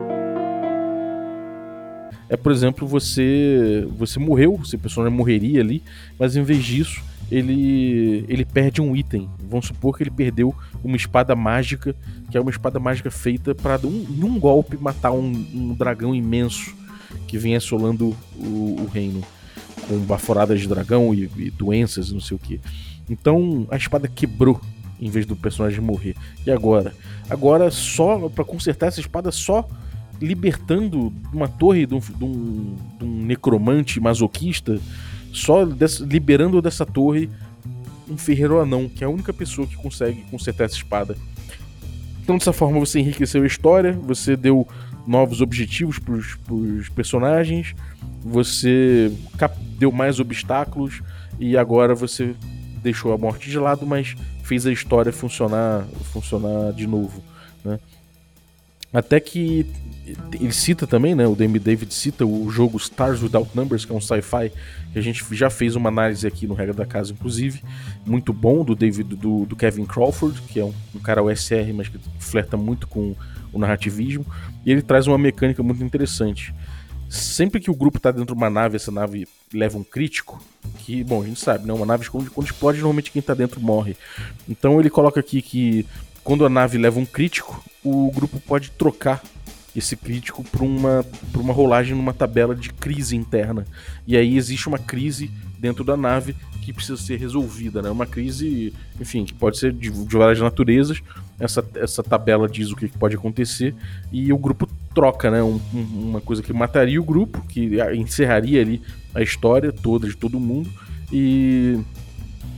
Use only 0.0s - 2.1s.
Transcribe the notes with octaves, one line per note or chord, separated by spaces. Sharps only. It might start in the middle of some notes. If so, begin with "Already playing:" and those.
Already playing: A#2 F#3 A#3
E4
F4
E4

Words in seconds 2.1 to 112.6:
é, por exemplo, você você morreu, a pessoa morreria ali, mas em vez disso ele, ele perde um item. Vamos supor que ele perdeu uma espada mágica, que é uma espada mágica feita para um, em um golpe matar um, um, dragão imenso que vem assolando o, o reino, com baforadas de dragão e, e doenças não sei o que. Então a espada quebrou em vez do personagem morrer. E agora? Agora só para consertar essa espada só libertando uma torre de um, de um, de um necromante masoquista só des, liberando dessa torre um ferreiro anão, que é a única pessoa que consegue consertar essa espada. Então, dessa forma, você enriqueceu a história, você deu novos objetivos para os personagens, você deu mais obstáculos e agora você deixou a morte de lado, mas fez a história funcionar, funcionar de novo. Né? Até que ele cita também, né? O Demi David cita o jogo Stars Without Numbers, que é um sci-fi que a gente já fez uma análise aqui no Regra da Casa, inclusive, muito bom do David do, do Kevin Crawford, que é um, um cara OSR, mas que flerta muito com o narrativismo, e ele traz uma mecânica muito interessante. Sempre que o grupo está dentro de uma nave, essa nave leva um crítico, que, bom, a gente sabe, né? Uma nave quando, quando explode, normalmente quem está dentro morre. Então ele coloca aqui que quando a nave leva um crítico, o grupo pode trocar esse crítico para uma, por uma rolagem numa tabela de crise interna. E aí existe uma crise dentro da nave que precisa ser resolvida, né? Uma crise, enfim, que pode ser de, de várias naturezas. Essa, essa tabela diz o que pode acontecer e o grupo troca, né? Um, uma coisa que mataria o grupo, que encerraria ali a história toda de todo mundo e